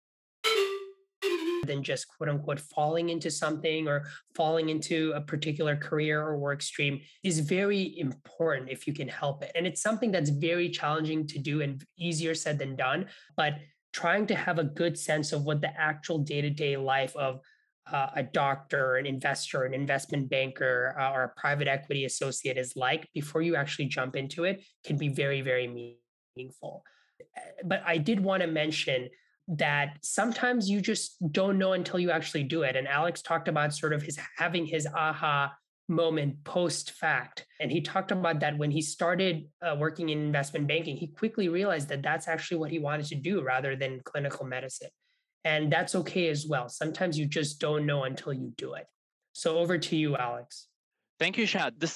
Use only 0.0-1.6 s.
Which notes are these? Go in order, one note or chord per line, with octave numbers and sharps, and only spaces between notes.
A4
G4
G4
F4
E4
F4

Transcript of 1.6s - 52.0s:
than just quote unquote falling into something or falling into a particular career or work stream is very important if you can help it. And it's something that's very challenging to do and easier said than done. But trying to have a good sense of what the actual day-to-day life of uh, a doctor, an investor, an investment banker, uh, or a private equity associate is like before you actually jump into it can be very, very meaningful. But I did want to mention that sometimes you just don't know until you actually do it. And Alex talked about sort of his having his aha moment post fact. And he talked about that when he started uh, working in investment banking, he quickly realized that that's actually what he wanted to do rather than clinical medicine. And that's okay as well. Sometimes you just don't know until you do it. So over to you, Alex. Thank you, Shad. This